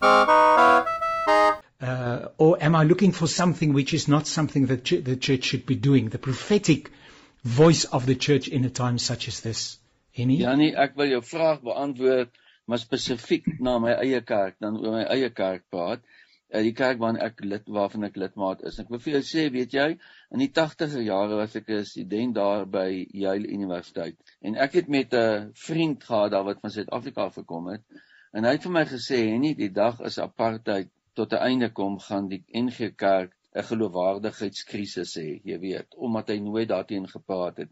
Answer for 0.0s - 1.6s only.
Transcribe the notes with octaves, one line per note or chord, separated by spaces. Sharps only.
G#3 C4 C#6 D6 F6
D#4 B4 C#6
B3 E4 B4 C#5 F5
E5
E5
D#4 G#4 A#5 C6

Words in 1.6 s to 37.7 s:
uh, or am I looking for something which is not something that ch- the church should be doing? The prophetic voice of the church in a time such as this. Henny? Ja nee, ek wil jou vraag beantwoord, maar spesifiek na my eie kerk, dan oor my eie kerk praat. Uh, die kerk waarin ek lid waarvan ek lidmaat is. Ek wil vir jou sê, weet jy, in die 80er jare was ek 'n student daar by Yale Universiteit en ek het met 'n vriend gehad daar wat van Suid-Afrika gekom het en hy het vir my gesê, "Henny, die dag as apartheid tot 'n einde kom, gaan die NG Kerk 'n geloofwaardigheidskrisis hê, jy weet, omdat hy nooit daarteen gepraat het